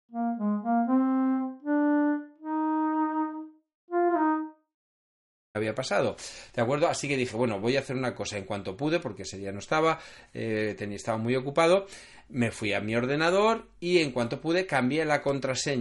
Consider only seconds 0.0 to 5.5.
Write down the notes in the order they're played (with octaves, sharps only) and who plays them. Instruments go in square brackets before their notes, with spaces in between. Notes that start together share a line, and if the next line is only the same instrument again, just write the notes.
[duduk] A#3
G#3
A#3
C4
D4
D#4
F4
F4
D#4